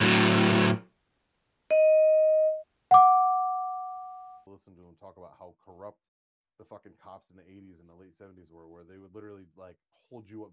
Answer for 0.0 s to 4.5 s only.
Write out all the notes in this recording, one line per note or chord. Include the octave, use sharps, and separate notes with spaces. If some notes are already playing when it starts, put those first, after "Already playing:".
A2 F#3
D#5
F#5 D6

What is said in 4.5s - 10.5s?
to listen to him talk about how corrupt the fucking cops in the 80s and the late 70s were, where they would literally like hold you up.